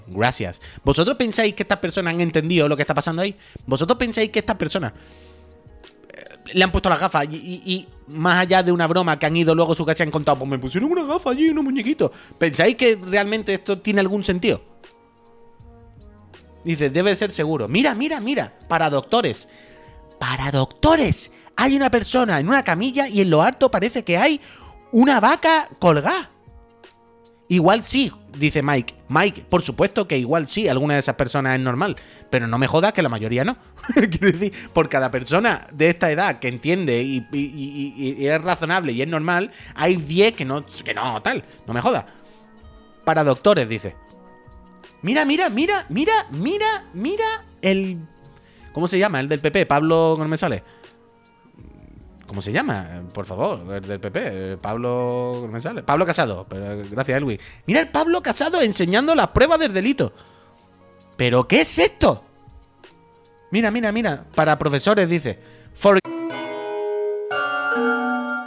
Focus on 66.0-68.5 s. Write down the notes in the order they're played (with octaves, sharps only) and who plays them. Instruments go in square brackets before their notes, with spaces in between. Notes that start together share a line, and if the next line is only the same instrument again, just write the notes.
[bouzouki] E4
D#4 G#4 B4
[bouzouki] C#4 D4 [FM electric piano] F#5 F6
[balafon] B3 A#4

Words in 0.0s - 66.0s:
gracias. ¿Vosotros pensáis que estas personas han entendido lo que está pasando ahí? ¿Vosotros pensáis que estas personas le han puesto las gafas y, más allá de una broma que han ido luego a su casa y han contado, pues me pusieron una gafa allí, unos muñequitos. ¿Pensáis que realmente esto tiene algún sentido? Dice, debe ser seguro. Mira, mira, mira, para doctores. Para doctores. Hay una persona en una camilla y en lo alto parece que hay una vaca colgada. Igual sí, dice Mike. Mike, por supuesto que igual sí, alguna de esas personas es normal, pero no me jodas que la mayoría no. Quiero decir, por cada persona de esta edad que entiende y, es razonable y es normal, hay 10 que no, que no, tal, no me jodas. Para doctores, dice. Mira, mira, mira, mira, mira, mira el... ¿Cómo se llama? El del PP, Pablo, no me sale. ¿Cómo se llama? Por favor, el del PP. Pablo. me sale? Pablo Casado. Pero gracias, Elwi. Mira el Pablo Casado enseñando las pruebas del delito. ¿Pero qué es esto? Mira, mira, mira. Para profesores dice. For